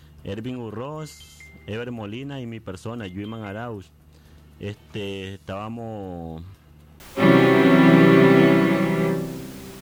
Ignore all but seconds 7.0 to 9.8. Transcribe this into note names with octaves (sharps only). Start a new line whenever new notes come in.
C3 E3 F#3 G3 C#4